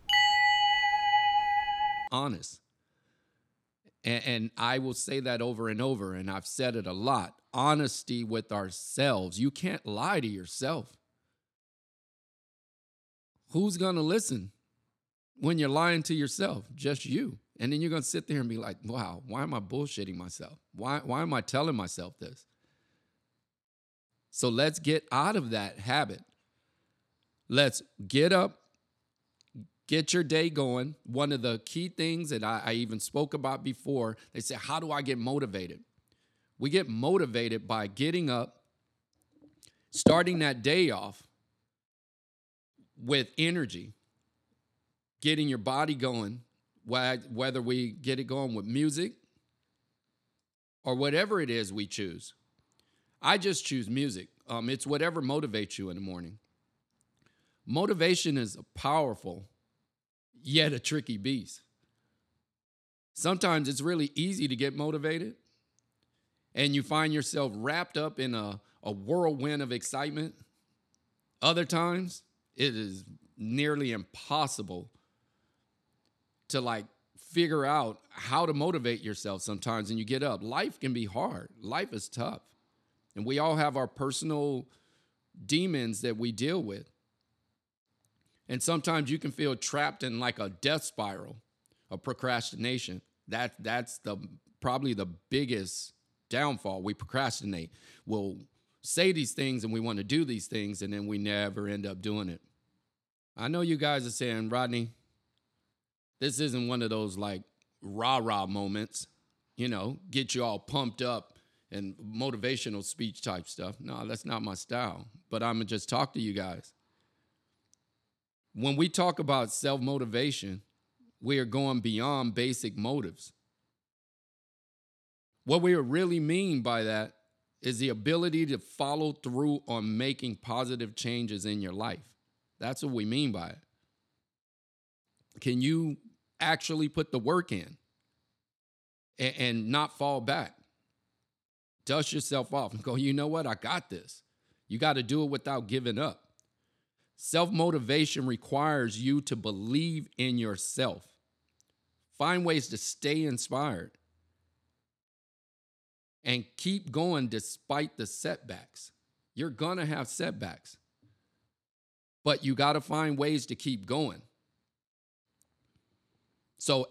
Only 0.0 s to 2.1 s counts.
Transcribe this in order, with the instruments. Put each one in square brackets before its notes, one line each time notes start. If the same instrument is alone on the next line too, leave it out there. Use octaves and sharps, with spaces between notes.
[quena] G#5 [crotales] B6 F#7